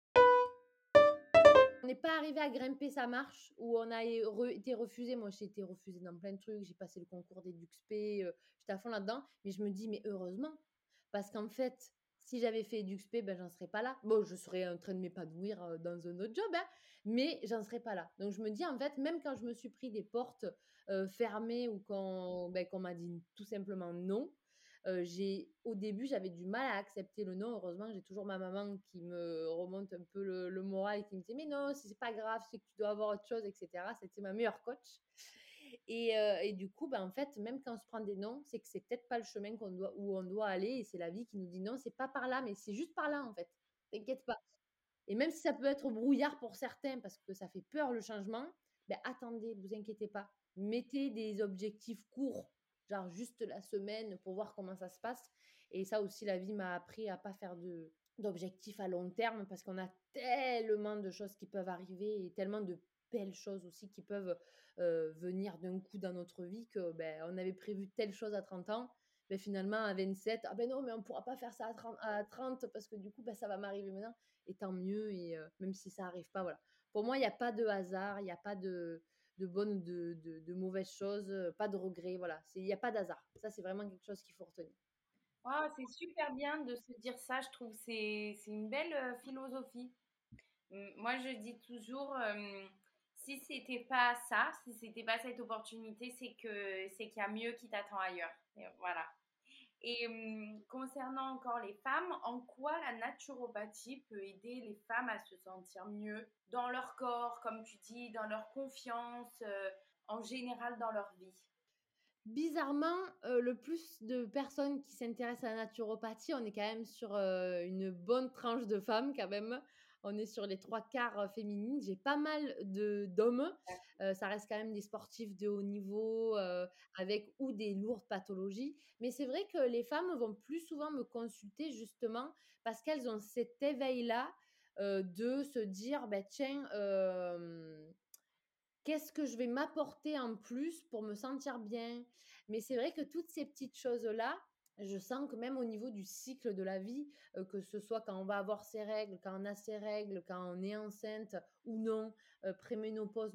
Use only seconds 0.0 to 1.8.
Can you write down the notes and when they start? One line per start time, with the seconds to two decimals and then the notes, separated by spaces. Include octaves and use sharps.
0.16 B4
0.95 D5
1.34 E5
1.45 D5
1.55 C5